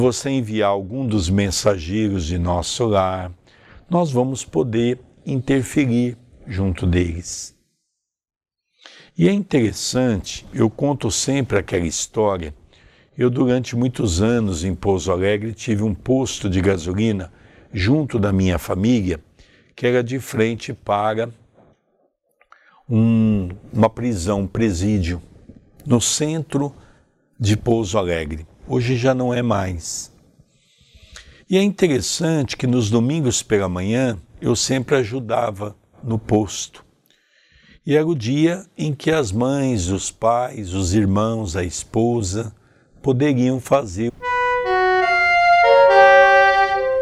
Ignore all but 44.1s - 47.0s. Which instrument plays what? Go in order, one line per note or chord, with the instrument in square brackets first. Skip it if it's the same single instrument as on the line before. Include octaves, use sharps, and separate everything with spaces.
[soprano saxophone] B4
F#4
F5
[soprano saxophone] A#4 [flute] C#5
[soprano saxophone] G4
[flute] C5